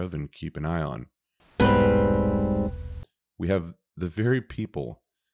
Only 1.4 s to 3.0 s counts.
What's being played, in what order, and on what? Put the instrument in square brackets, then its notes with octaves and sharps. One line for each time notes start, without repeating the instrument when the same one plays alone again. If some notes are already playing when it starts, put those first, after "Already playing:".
[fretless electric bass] E1 C2 B3 [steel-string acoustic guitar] G#2 G3 C4 [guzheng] B4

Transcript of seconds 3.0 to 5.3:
We have the very people